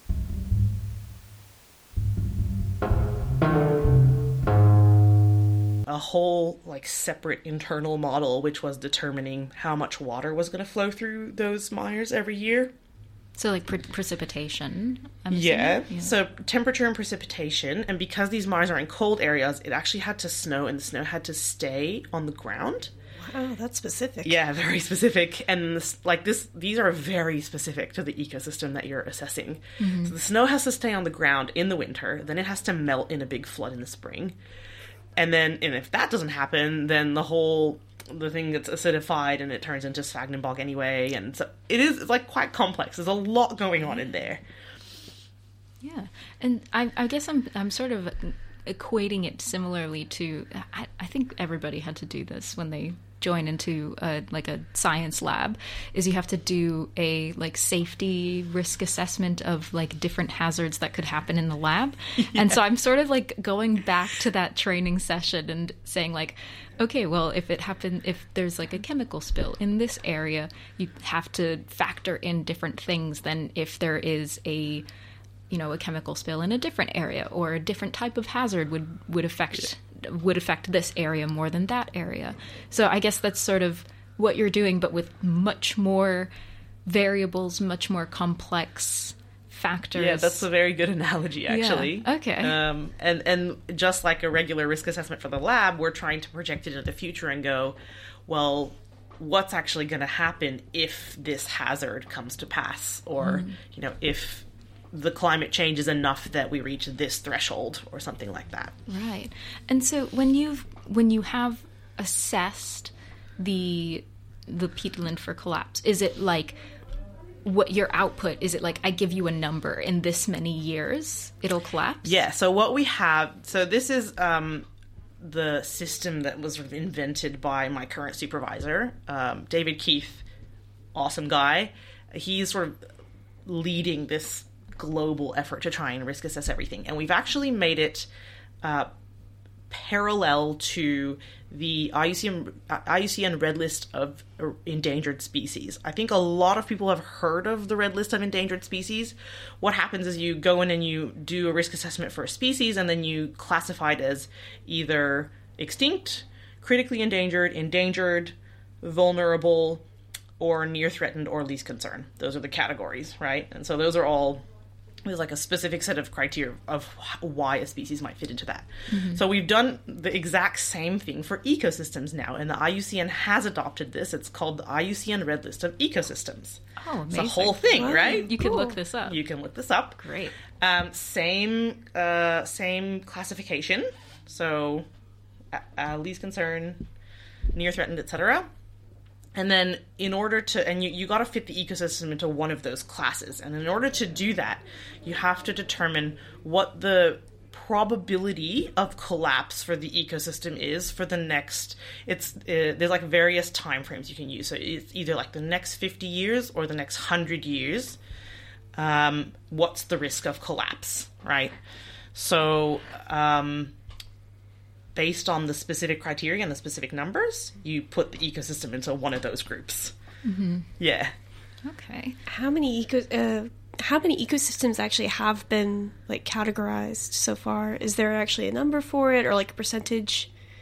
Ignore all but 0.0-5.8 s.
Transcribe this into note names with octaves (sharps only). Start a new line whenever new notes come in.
G#3
G3
G#2
G#2
G2
G2
G2
G#2
A#2
C3
D#3
D3
C3
G2
G#2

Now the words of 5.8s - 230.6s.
a whole like separate internal model which was determining how much water was going to flow through those mires every year. So like pre- precipitation. Yeah. yeah. So temperature and precipitation, and because these mires are in cold areas, it actually had to snow, and the snow had to stay on the ground. Wow, that's specific. Yeah, very specific. And this, like this, these are very specific to the ecosystem that you're assessing. Mm-hmm. So the snow has to stay on the ground in the winter, then it has to melt in a big flood in the spring. And then, and if that doesn't happen, then the whole the thing gets acidified and it turns into sphagnum bog anyway. And so it is like quite complex. There's a lot going on in there. Yeah, and I, I guess I'm I'm sort of equating it similarly to I, I think everybody had to do this when they join into a, like a science lab is you have to do a like safety risk assessment of like different hazards that could happen in the lab yeah. and so i'm sort of like going back to that training session and saying like okay well if it happened if there's like a chemical spill in this area you have to factor in different things than if there is a you know a chemical spill in a different area or a different type of hazard would would affect would affect this area more than that area. So I guess that's sort of what you're doing, but with much more variables, much more complex factors. Yeah, that's a very good analogy, actually. Yeah. Okay. Um, and and just like a regular risk assessment for the lab, we're trying to project it into the future and go, well, what's actually going to happen if this hazard comes to pass, or mm. you know, if the climate change is enough that we reach this threshold or something like that. Right. And so when you've when you have assessed the the peatland for collapse, is it like what your output is it like I give you a number in this many years it'll collapse? Yeah, so what we have so this is um the system that was sort of invented by my current supervisor, um, David Keith, awesome guy. He's sort of leading this global effort to try and risk assess everything. And we've actually made it uh, parallel to the IUCN, IUCN Red List of endangered species. I think a lot of people have heard of the Red List of endangered species. What happens is you go in and you do a risk assessment for a species, and then you classify it as either extinct, critically endangered, endangered, vulnerable, or near threatened or least concern. Those are the categories, right? And so those are all there's like a specific set of criteria of why a species might fit into that. Mm-hmm. So we've done the exact same thing for ecosystems now, and the IUCN has adopted this. It's called the IUCN Red List of Ecosystems. Oh, amazing. It's a whole thing, wow. right? You cool. can look this up. You can look this up. Great. Um, same, uh, same classification. So, uh, uh least concern, near threatened, etc. And then, in order to, and you, you got to fit the ecosystem into one of those classes. And in order to do that, you have to determine what the probability of collapse for the ecosystem is for the next it's uh, there's like various time frames you can use. So it's either like the next 50 years or the next 100 years. Um, what's the risk of collapse right? So um, based on the specific criteria and the specific numbers you put the ecosystem into one of those groups mm-hmm. yeah okay how many eco uh, how many ecosystems actually have been like categorized so far? Is there actually a number for it or like a percentage?